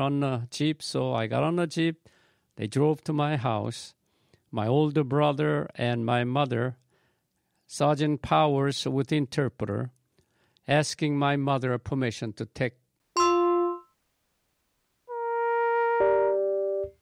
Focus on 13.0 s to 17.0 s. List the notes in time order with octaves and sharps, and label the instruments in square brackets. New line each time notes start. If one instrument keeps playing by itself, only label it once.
[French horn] F4 [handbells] C6 E6
[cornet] A#4
[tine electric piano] G4 D5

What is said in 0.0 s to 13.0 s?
on the jeep so i got on the jeep they drove to my house my older brother and my mother sergeant powers with interpreter asking my mother permission to take